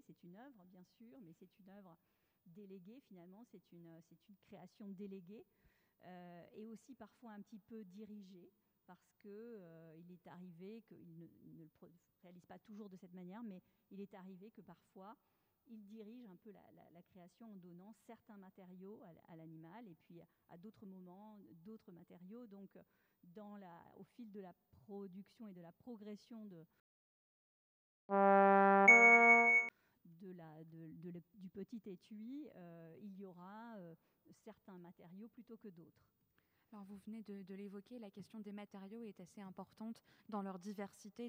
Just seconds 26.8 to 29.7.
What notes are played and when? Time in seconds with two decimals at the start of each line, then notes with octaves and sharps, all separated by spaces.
28.12 G3
28.88 A#3 C#7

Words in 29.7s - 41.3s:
du petit étui, euh, il y aura certains matériaux plutôt que d'autres. Alors vous venez de, l'évoquer, la question des matériaux est assez importante dans leur diversité.